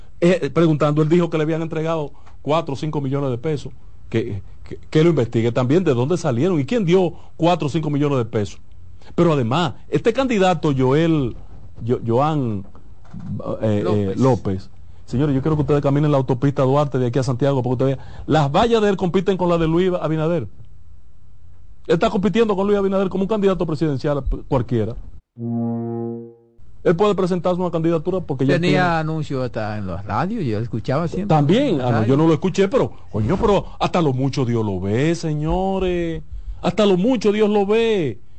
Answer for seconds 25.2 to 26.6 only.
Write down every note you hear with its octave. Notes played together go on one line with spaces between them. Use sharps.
A#2